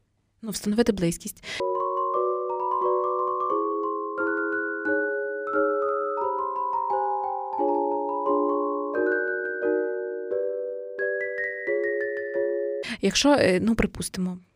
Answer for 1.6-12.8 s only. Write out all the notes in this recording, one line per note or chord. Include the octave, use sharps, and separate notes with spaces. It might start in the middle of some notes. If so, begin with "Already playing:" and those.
Already playing: F#4 A#4 C#5 B5
C6
C#6
C6
F#4 B4 D5 D6
A#5
B5
C6
F#4 B4 D5 C#6
D6
C6
C#6
D6
E4 G#4 C5 C#6
C6
E4 G#4 C5 F6
F#6
F6
F#6
D#4 G#4 C#5 F#6
E6
D#4 G#4 C#5 F6
D#6
E6
A#5
G4 C5 B5
C6
B5
A#5
G4 C5 G#5
G5
A5
D4 F4 G#4 C#5 G#5
A#5
A5
A#5
B5
D4 F4 G#4 C#5 C6
C#6
D#4 F#4 A#4 D5 G6
F#6
G6
F#6
G6
D#4 F#4 A#4 D5
G4 B4 D5
G4 B4 D5 G#6
B6
A#6
B6
F4 G#4 C#5 B6
A#6
A6
A6
F4 G#4 C#5 A6